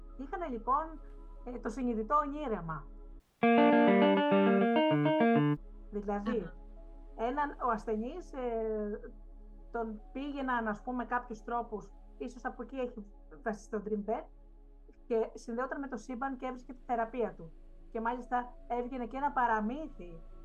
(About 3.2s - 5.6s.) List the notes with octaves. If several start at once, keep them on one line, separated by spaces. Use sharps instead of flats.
A#3
D4
A#3
G3
D4
D4
G3
A#3
A#3
D#4
D3
D#4
A#3
D3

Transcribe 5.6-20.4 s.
Δηλαδή, έναν, ο ασθενής ε, τον πήγαιναν, ας πούμε, κάποιους τρόπους, ίσως από εκεί έχει βασιστεί το Dream Bed, και συνδέονταν με το σύμπαν και έβρισκε τη θεραπεία του και μάλιστα έβγαινε και ένα παραμύθι